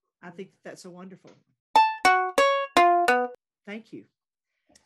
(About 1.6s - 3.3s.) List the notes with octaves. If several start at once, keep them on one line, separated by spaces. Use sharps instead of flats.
A5
F#4
C#5
F4
B3